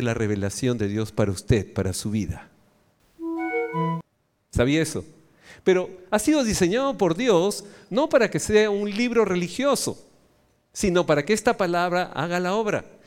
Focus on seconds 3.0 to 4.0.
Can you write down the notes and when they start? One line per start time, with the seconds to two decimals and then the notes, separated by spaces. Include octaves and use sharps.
3.19 E4
3.37 F#5
3.52 A#4
3.73 E3 B5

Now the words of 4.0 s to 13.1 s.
¿Sabía eso? Pero ha sido diseñado por Dios no para que sea un libro religioso, sino para que esta palabra haga la obra.